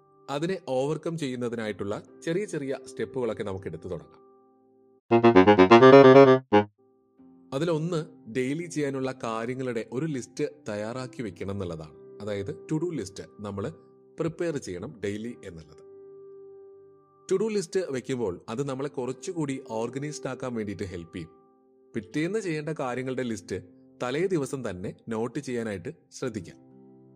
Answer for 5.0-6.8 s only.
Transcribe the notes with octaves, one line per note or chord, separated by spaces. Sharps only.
A#2
A#2
F#2
G#2
F#2
A#2
C3
C#3
C3
C#3
C3
G#2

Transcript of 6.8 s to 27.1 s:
അതിലൊന്ന് ഡെയിലി ചെയ്യാനുള്ള കാര്യങ്ങളുടെ ഒരു ലിസ്റ്റ് തയ്യാറാക്കി വെക്കണം എന്നുള്ളതാണ്. അതായത് ടു ഡു ലിസ്റ്റ് നമ്മൾ പ്രിപ്പയർ ചെയ്യണം ഡെയിലി എന്നുള്ളത്. ടു ഡു ലിസ്റ്റ് വെക്കുമ്പോൾ അത് നമ്മളെ കുറച്ചുകൂടി ഓർഗനൈസ്ഡ് ആക്കാൻ വേണ്ടിയിട്ട് ഹെൽപ്പ് ചെയ്യും. പിറ്റേന്ന് ചെയ്യേണ്ട കാര്യങ്ങളുടെ ലിസ്റ്റ് തലേ ദിവസം തന്നെ നോട്ട് ചെയ്യാനായിട്ട് ശ്രദ്ധിക്കാം.